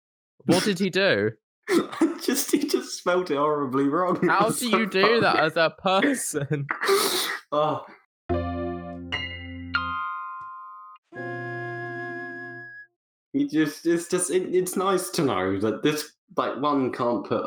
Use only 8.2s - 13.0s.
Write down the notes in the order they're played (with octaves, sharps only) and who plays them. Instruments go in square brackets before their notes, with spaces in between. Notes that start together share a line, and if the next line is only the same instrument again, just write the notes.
[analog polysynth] F2 C4 [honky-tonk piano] F4 D5
[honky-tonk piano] B6 C7 F7
[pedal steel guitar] C6 D#6 F6
[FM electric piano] B2 C4 C#4 [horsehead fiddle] F4 [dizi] G#6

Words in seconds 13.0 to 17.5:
you just it's just it, it's nice to know that this like one can't put